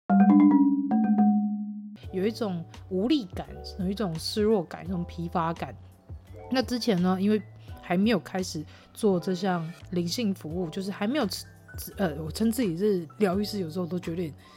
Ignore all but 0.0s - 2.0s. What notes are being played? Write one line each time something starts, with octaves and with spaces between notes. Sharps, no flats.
G3
G#3
D4
D4
C#4
A3
G#3
G#3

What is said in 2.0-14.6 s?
有一种无力感、有一种失落感、一种疲乏感。那之前呢，因为还没有开始做这项灵性服务，就是还没有，呃，我称自己是疗愈师，有时候都觉得